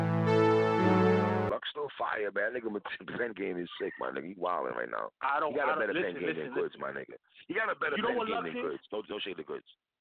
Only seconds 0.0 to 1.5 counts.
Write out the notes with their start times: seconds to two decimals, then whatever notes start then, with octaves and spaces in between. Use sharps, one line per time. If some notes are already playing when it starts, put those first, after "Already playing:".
Already playing: A2 E3
0.26 A4
0.78 G#2 F#3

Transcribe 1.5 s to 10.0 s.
Lux still fire, man. Nigga, my pen game is sick, my nigga. He wilding right now. I don't. He got I a better listen, pen game listen, than Goodz, my nigga. He got a better You know pen game than? Goodz. Don't don't shake the Goodz.